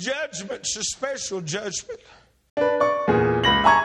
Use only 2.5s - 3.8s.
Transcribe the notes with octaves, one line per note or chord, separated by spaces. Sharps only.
D4 B4
D5 C#6
E2 A#2 G#4
C#2 B5 A#6 F#7
E5 G#5 A#5 C#6 G#6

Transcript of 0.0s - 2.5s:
judgment's a special judgment.